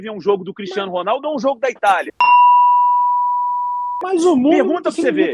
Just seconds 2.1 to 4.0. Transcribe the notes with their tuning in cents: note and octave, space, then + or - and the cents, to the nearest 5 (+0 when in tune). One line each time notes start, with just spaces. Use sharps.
B5 -10